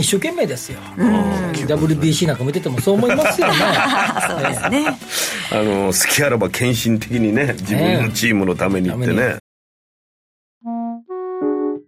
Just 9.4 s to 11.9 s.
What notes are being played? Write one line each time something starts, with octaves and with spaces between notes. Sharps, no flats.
A#3
F#4
D4 G#4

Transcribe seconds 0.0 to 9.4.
一生懸命ですよ、WBC なんか見ててもそう思いますよね そうですね。あの好きあらば献身的にね自分のチームのためにってね。